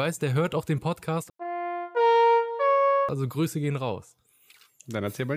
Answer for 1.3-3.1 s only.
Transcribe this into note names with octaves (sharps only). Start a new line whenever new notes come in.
F4
A#4
C#5